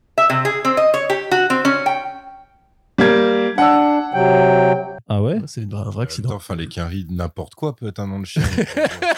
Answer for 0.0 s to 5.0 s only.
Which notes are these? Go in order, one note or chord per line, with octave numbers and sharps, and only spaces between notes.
E5
C3
G#4
C4
D#5
C#5
G4
F#4
C4
C#4
G5
G3 A#3 G#6
D4 F#5 E6
C3 F#3 G5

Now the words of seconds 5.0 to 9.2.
Ah ouais? C'est un vrai accident. enfin, les quinries, n'importe quoi peut être un nom de chien.